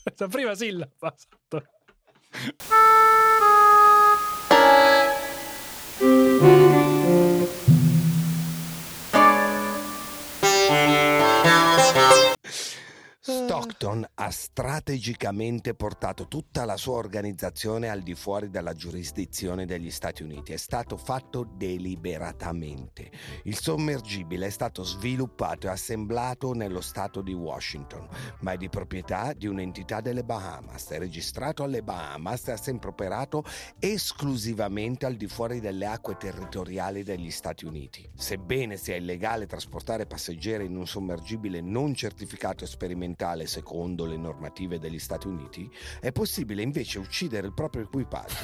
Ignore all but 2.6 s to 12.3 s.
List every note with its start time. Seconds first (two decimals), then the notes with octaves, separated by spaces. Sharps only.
2.71 A4
3.40 G#4
4.51 C#4 D4 E4 A#4 G#5
5.98 C4 G4
6.39 D3 F4 F#4
6.73 D4
7.03 F3
7.67 C3 D#3 E3 B3
9.13 G#3 B3 D4 C#5 D5
10.43 G3
10.69 D3
10.86 D3
11.19 A2
11.44 E3
11.77 C4
11.95 C3
12.10 C5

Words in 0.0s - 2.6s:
La prima sillaba. Esatto.